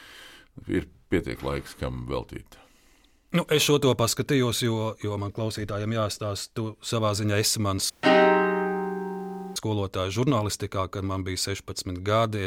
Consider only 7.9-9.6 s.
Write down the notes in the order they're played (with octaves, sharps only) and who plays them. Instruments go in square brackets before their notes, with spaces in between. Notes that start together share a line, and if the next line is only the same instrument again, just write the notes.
[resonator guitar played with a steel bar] F#3 C4 D#4 G4 G#4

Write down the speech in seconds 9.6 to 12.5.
skolotājs žurnālistikā, kad man bija 16 gadi.